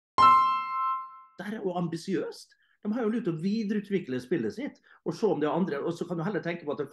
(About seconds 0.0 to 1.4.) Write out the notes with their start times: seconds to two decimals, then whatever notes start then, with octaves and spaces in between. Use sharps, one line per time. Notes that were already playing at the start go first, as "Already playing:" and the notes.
0.18 C6 E6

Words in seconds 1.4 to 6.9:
Dette er jo ambisiøst. De har jo lyst til å videreutvikle spillet sitt. Og se om det er andre, og så kan du heller tenke på at det